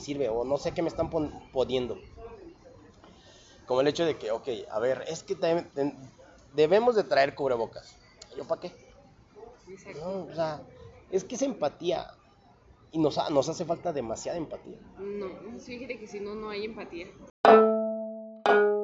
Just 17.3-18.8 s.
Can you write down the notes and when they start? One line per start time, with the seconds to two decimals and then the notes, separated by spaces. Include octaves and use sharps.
17.45 A3
18.46 G#3